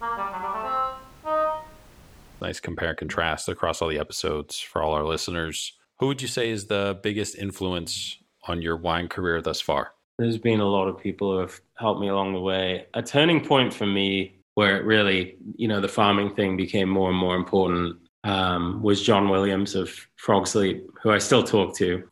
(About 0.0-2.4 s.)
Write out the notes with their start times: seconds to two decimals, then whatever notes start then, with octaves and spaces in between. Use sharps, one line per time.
0.02 A#3
0.17 G3
0.33 F#3
0.43 G3
0.54 A3
0.63 C4
1.25 D#4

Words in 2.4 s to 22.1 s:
Nice compare and contrast across all the episodes for all our listeners. Who would you say is the biggest influence on your wine career thus far? There's been a lot of people who have helped me along the way. A turning point for me where it really, you know, the farming thing became more and more important um, was John Williams of Frog's Leap, who I still talk to.